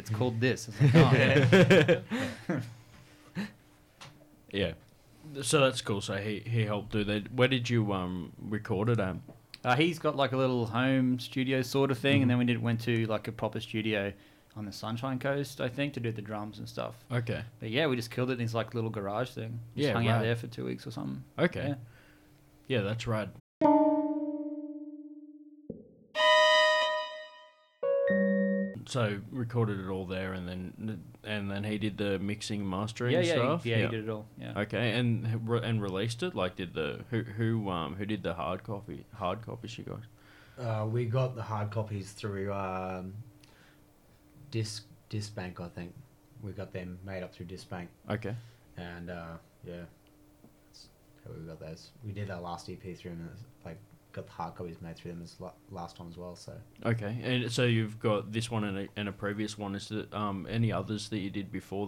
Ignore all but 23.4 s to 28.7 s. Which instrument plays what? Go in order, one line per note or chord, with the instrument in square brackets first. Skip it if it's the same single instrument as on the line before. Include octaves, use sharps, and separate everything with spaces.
[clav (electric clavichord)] D4 D#4
[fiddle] D#5 B5
[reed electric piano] B4 C#5
[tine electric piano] G3 A#6